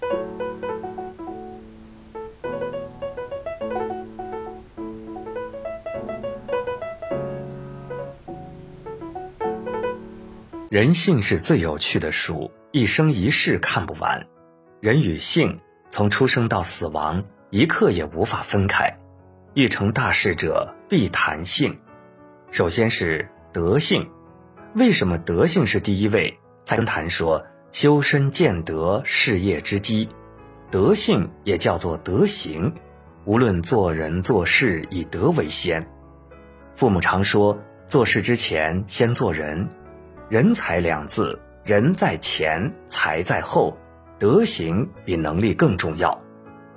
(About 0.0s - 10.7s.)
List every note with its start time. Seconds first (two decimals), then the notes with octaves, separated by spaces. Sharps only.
0.02 B4
0.10 A2 F#3 A3 C#5
0.40 B4
0.63 B4
0.69 A4
0.83 F#4
0.98 F#4
1.19 E4
1.27 A2 A3 F#4
2.15 A4
2.44 E2 B2 A3 B4
2.52 C#5
2.61 B4
2.73 C#5
3.02 C#5
3.17 B4
3.31 C#5
3.46 E5
3.61 A2 A3 C#5
3.70 B4
3.75 F#4
3.80 A4
3.90 F#4
4.19 F#4
4.32 A4
4.46 F#4
4.77 A2 A3 E4
5.07 E4
5.16 F#4
5.26 A4
5.36 B4
5.53 C#5
5.65 E5
5.86 E5
5.94 C#2 B2 A3 C#5
6.09 E5
6.23 C#5
6.48 C#5
6.52 B4
6.67 B4
6.82 E5
7.02 E5
7.11 C#2 C#3 F#3 A3 C#5
7.90 B4
7.98 C#5
8.28 E2 C#3 F#3 F#4
8.86 A4
9.01 E4
9.15 F#4
9.41 A4
9.44 A2 F#3 A3 F#4
9.66 B4
9.74 A4
9.83 B4
10.53 E4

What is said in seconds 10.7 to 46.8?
人性是最有趣的书，一生一世看不完。人与性，从出生到死亡，一刻也无法分开。欲成大事者，必谈性。首先是德性，为什么德性是第一位？再跟谈说修身建德，事业之基。德性也叫做德行，无论做人做事，以德为先。父母常说，做事之前先做人。人才两字，人在前，才在后，德行比能力更重要。